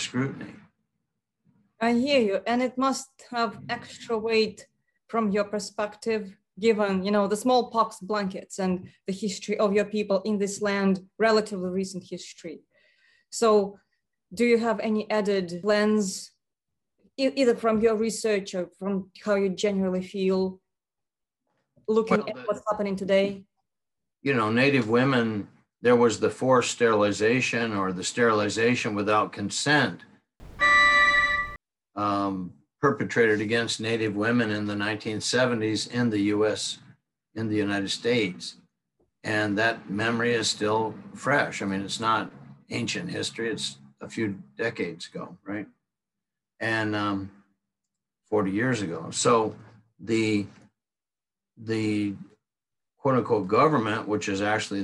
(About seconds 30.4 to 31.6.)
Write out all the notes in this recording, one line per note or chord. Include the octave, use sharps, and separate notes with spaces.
D5 B6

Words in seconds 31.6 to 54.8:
Um, perpetrated against Native women in the 1970s in the US, in the United States. And that memory is still fresh. I mean, it's not ancient history, it's a few decades ago, right? And um, 40 years ago. So the, the quote unquote government, which is actually